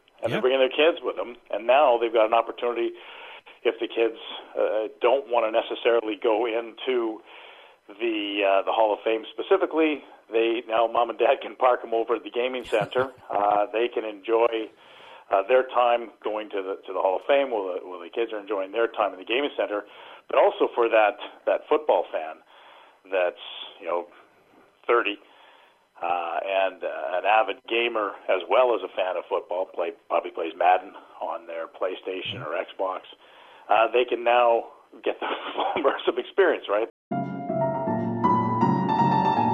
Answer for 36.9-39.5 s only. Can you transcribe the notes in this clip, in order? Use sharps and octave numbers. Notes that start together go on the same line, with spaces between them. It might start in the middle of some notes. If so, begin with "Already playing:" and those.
C#3 F#3 F5
C#3 F#3 E5
A#5
A#5
A#2 F#3 A5
A#2 F#3 B5
C#3 F#3 A#5
A5
C#3 F#3 A#5
A5
A5
A#2 G#5